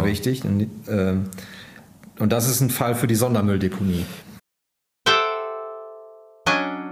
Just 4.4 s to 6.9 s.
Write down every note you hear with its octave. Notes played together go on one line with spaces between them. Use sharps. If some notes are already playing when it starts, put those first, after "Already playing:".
G4 A4 C5 E5 F#5 G5
F#3 C#4 D4 D#5 G#5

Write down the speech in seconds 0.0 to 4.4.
Richtig. Und, äh, und das ist ein Fall für die Sondermülldeponie.